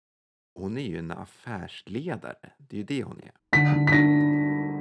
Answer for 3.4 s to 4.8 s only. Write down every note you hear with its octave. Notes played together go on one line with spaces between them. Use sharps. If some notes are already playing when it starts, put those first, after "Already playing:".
D3 B6
D3
B6
D4 A#6